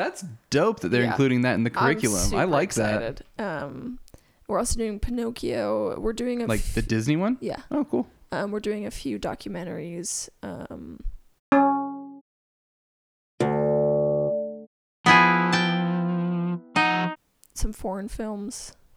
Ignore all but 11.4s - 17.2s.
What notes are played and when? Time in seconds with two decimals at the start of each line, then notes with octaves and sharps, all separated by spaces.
11.52 C#4
13.40 D2
15.06 F3 B3 E4 G#4
15.53 G5 A5
16.76 F3 D#4 F#5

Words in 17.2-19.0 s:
some foreign films.